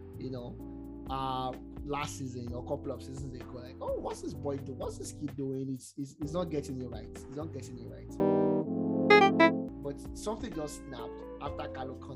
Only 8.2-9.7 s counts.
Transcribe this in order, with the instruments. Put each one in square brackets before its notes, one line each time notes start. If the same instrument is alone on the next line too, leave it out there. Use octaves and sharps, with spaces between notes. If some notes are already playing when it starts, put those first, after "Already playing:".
Already playing: [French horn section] G2 D#3 G3 B3 D#4
G#2 F3 A3 C4
[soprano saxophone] G#4
G4
E4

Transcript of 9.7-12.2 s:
But something just snapped after Carlo